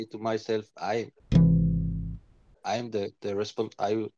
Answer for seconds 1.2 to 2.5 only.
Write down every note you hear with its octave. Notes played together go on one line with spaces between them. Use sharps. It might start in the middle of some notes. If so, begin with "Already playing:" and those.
G#1 C3 E3